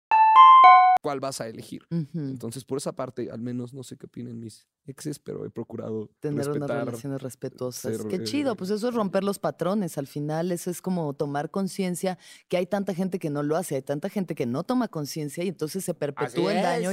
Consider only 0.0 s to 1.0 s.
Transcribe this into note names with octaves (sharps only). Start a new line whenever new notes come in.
A5
C6
F#5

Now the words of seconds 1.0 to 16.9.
¿Cuál vas a elegir? Entonces, por esa parte, al menos no sé qué opinen mis exes, pero he procurado Tener unas relaciones respetuosas. ser, Qué eh, chido, pues eso es romper los patrones. Al final, eso es como tomar conciencia que hay tanta gente que no lo hace, hay tanta gente que no toma conciencia y entonces se perpetúa el daño.